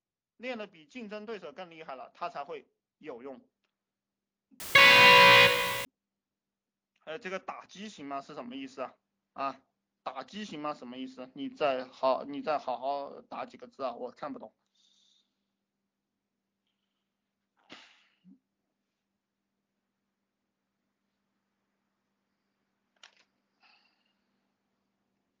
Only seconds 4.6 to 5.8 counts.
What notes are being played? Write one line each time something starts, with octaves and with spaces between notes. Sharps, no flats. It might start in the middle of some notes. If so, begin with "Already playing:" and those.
B4 C#5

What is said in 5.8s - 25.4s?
还有，这个打击型吗？是什么意思啊？啊，打击型吗？什么意思？你再好，你再好好打几个字啊，我看不懂。